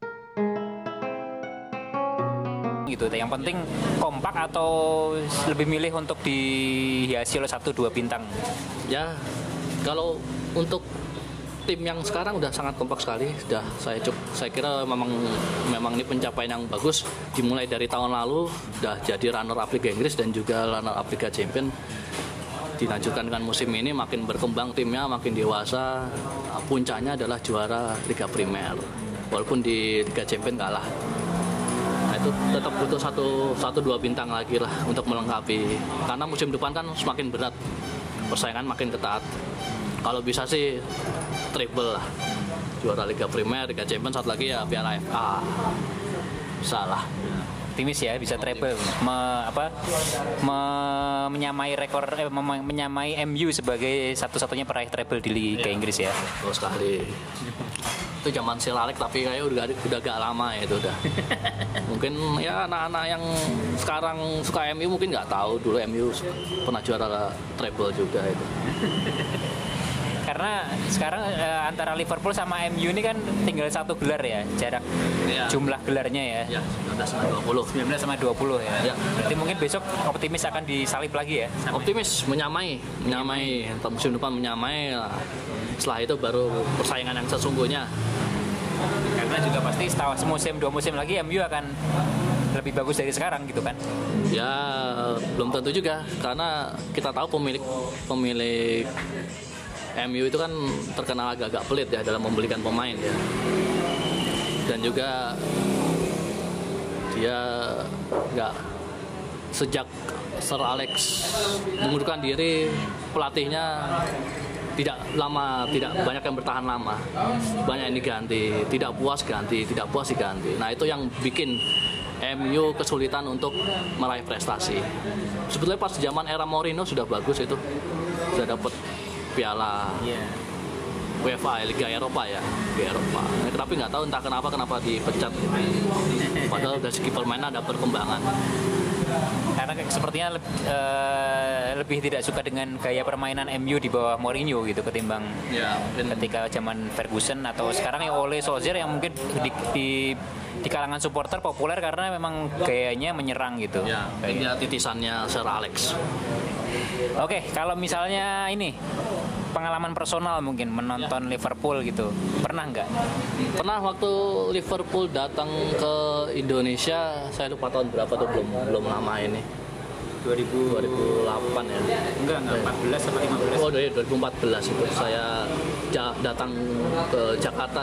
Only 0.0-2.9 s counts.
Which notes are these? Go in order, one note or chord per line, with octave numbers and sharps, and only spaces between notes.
A#4
G#3
E4
E4
C4
F#5
C4
C#4
B2
B3
A#3